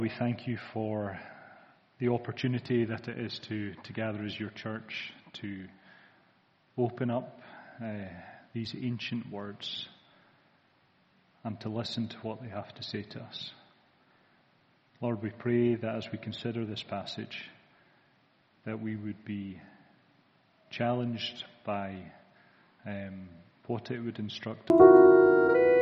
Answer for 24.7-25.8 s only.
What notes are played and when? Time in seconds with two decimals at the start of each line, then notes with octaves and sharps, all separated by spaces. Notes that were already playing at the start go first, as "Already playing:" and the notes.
Already playing: E4 F4
24.80 F#4 A#4
25.49 A#4
25.54 B4